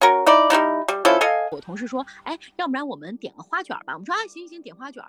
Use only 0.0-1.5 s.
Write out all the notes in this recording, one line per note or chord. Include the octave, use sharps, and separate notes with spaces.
C#4 F#4 A#4
D#4 E4 D5
G3 A#3 D#4 E4
G3
F3 C#4 E4 A4
A4 D#5 F5 G#5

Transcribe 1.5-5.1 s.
我同事说，哎，要不然我们点个花卷吧？我们说，啊，行行行，点花卷。